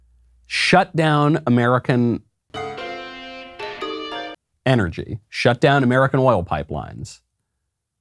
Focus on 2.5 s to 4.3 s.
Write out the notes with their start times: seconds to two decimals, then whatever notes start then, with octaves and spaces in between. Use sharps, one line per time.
2.54 C#2 A4 F#5 D#6 C7
2.78 C4 F4 B4 C5
3.60 B2 D4 G#4 D#5 A5
3.82 D#4 G4 A4 D5 D#6
4.12 D#4 B4 C#5 F5 A#5 G6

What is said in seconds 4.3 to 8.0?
energy, shut down American oil pipelines